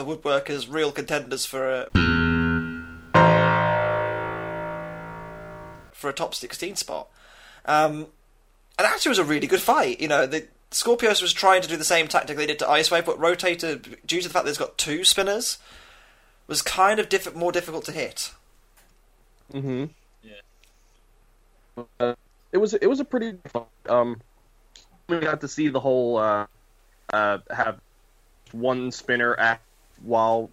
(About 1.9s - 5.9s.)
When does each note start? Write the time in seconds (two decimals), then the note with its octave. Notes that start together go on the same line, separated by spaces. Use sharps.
1.95 E2
3.14 A1 C5 A#5